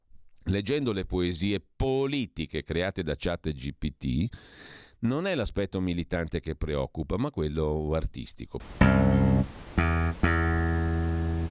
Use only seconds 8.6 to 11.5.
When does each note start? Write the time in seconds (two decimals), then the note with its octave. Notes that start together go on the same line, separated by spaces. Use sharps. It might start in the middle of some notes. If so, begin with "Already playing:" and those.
8.81 C2 F#2
9.78 E2
10.23 E2